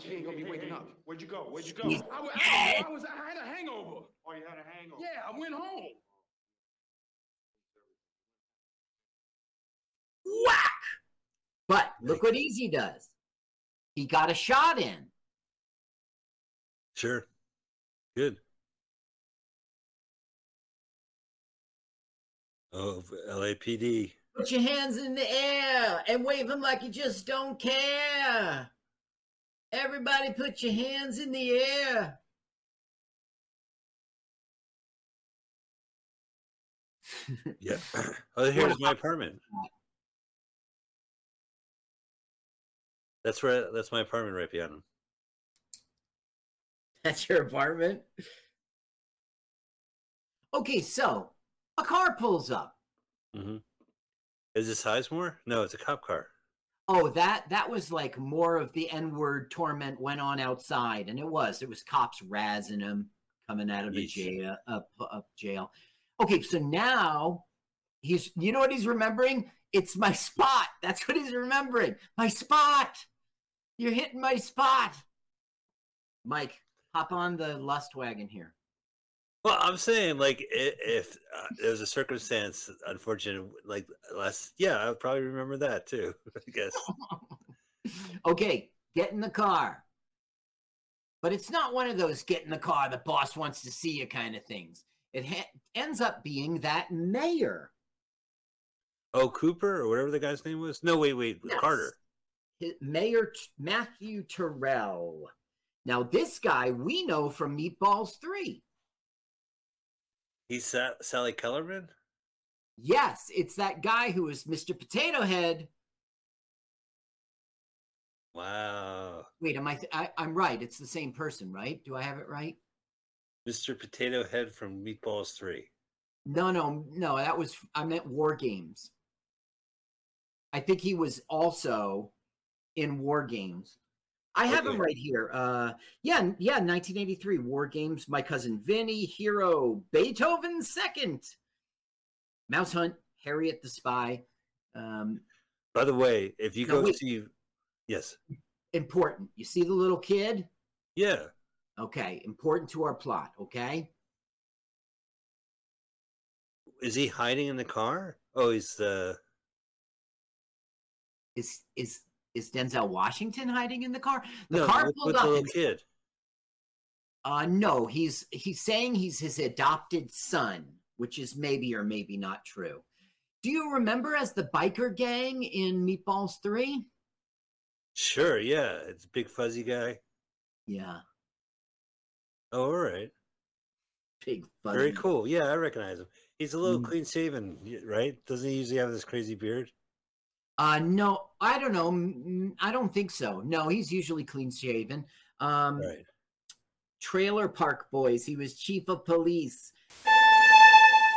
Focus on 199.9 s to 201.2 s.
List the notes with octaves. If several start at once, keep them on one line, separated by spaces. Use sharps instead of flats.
A5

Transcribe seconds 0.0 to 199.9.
She ain't gonna be waking up. Where'd you go? Where'd you go? I, was, I, I was- I had a hangover. Oh, you had a hangover. Yeah, I went home. Whack! But look what Easy does. He got a shot in. Sure. Good. Oh, LAPD. Put your hands in the air and wave them like you just don't care. Everybody, put your hands in the air. Yeah. Oh, here's my apartment. That's where. That's my apartment right behind him. That's your apartment. Okay, so a car pulls up. hmm Is this Sizemore? No, it's a cop car. Oh, that that was like more of the N-word torment went on outside, and it was. It was cops razzing him coming out of the jail up up jail. Okay, so now he's you know what he's remembering? It's my spot. That's what he's remembering. My spot. You're hitting my spot. Mike, hop on the lust wagon here. Well, I'm saying like if uh, there was a circumstance, unfortunate, like last, yeah, I would probably remember that too. I guess. Okay, get in the car. But it's not one of those get in the car, the boss wants to see you kind of things. It ha- ends up being that mayor, Oh, Cooper or whatever the guy's name was. No, wait, wait, Yes. Carter. Mayor T- Matthew Terrell. Now, this guy we know from Meatballs 3. He's Sa- Sally Kellerman. Yes, it's that guy who is Mr. Potato Head. Wow, Wait, am I, th- I? I'm right. It's the same person, right? Do I have it right? Mr. Potato Head from Meatballs Three. No, no, no. That was I meant War Games. I think he was also in War Games. I have him Okay. right here. Uh, yeah, yeah, 1983 War Games. My cousin Vinny, Hero, Beethoven second, Mouse Hunt, Harriet the Spy. Um, By the way, if you No, go wait. see, yes, important. You see the little kid? yeah, Okay, important to our plot. Okay. is he hiding in the car? Oh, he's the. Is is is Denzel Washington hiding in the car? The no, car pulled with up. the little kid. Uh, no, he's he's saying he's his adopted son, which is maybe or maybe not true. Do you remember as the biker gang in Meatballs Three? Sure, yeah, it's a big fuzzy guy. Yeah, Oh, all right, big fuzzy. very cool. Yeah, I recognize him. He's a little Mm. clean shaven, right? Doesn't he usually have this crazy beard? Uh, no, I don't know. I don't think so. No, he's usually clean shaven. Um, Right. Trailer Park Boys. He was chief of police.